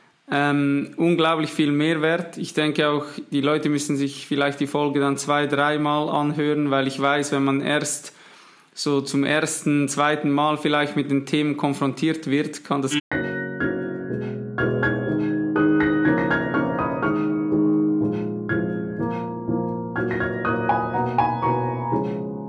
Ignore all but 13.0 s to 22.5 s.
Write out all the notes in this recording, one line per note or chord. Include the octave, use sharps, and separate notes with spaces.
C#3 F#3 A#3 F#6 A#6
C#3 F#3 A#3 F6 G#6
B2 G#3
B2 G#3 F6 G#6
F6 G#6
D#3 G#3
D#3 G#3 D#6 F#6
F#6 A#6
C#3 F3 A#3 G#6
A#6
F6 G#6
C#3 F3 A#3 C#6 F6
B5 D#6
D#3 G#3 C#6 F6
D#3 G#3
A#2 F3 G#3
A#2 F3 G#3 F6 G#6
A#2 F3 A#3
A#2 F3 A#3
A#2 F#3 A#3 F6 G#6
A#6
F6 G#6
A#2 F#3 A#3 D#6 F#6
G#5 B5
B2 A#3 F#5 A#5
G#5 B5
B2 A#3 A#5 C#6
C#3 F3 G#3